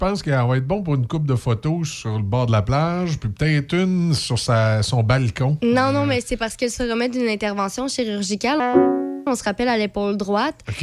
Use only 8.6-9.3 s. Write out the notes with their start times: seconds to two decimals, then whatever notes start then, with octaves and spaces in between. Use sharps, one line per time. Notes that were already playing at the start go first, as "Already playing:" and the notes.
Already playing: B3
8.73 C#4 F#4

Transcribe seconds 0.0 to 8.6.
pense qu'elle va être bon pour une coupe de photos sur le bord de la plage, puis peut-être une sur sa, son balcon. Non, non, mais c'est parce qu'elle se remet d'une intervention chirurgicale.